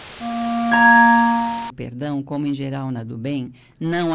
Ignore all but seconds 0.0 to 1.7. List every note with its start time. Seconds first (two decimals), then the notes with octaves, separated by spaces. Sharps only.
0.21 A#3
0.71 A#5 G#6